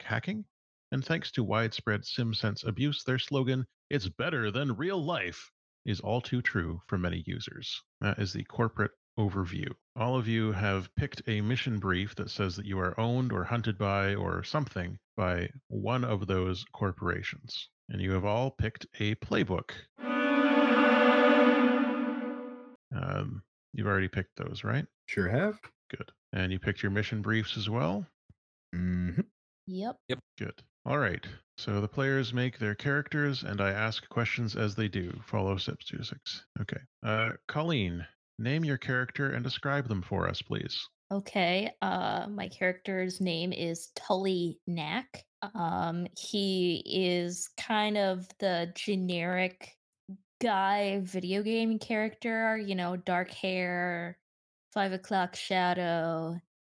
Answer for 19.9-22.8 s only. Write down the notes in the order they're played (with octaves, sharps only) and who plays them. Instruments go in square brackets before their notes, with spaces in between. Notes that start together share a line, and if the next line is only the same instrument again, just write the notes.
[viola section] B3 C#4 D4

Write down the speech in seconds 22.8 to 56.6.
Um, you've already picked those, right? Sure have. Good. And you picked your mission briefs as well? hmm Yep. Good. All right. So the players make their characters, and I ask questions as they do. Follow steps two to six. Okay. Uh, Colleen, name your character and describe them for us, please. Okay. Uh, my character's name is Tully Knack. Um, he is kind of the generic guy video game character, you know, dark hair, five o'clock shadow,